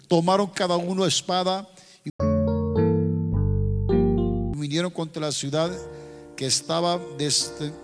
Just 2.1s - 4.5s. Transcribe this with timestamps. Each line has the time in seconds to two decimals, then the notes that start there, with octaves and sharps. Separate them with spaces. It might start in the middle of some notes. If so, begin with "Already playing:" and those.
2.20 F2 D3 A3 C#5
2.47 A#4
2.76 G2 E3 A#3 A4
3.32 G1 G2 D3
3.89 G1 G2 F3 A#3 G4
4.18 F4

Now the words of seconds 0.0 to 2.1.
tomaron cada uno espada y